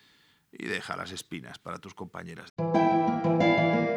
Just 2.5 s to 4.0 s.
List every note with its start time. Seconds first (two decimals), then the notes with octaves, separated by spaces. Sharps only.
2.58 E3
2.74 E4 E5 G5
2.91 E3
3.07 A#3
3.24 E3
3.40 E4 D5 F5
3.57 E3
3.73 A#3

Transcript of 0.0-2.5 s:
y deja las espinas para tus compañeras